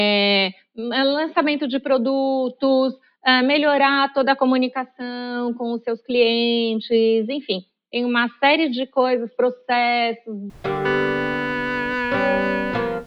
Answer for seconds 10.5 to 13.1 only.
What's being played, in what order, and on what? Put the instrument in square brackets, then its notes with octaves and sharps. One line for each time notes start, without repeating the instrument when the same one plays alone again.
[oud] D3 G3 A#3
[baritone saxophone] B3
[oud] G3 C#4
F3 A#3 F4